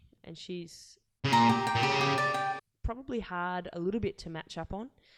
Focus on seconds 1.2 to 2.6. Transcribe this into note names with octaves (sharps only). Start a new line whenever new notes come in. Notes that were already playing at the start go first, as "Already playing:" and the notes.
C#3
A#2 A#5
G4
G5
A#2
C#3 G4
G4
D5
G5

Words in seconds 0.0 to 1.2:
and she's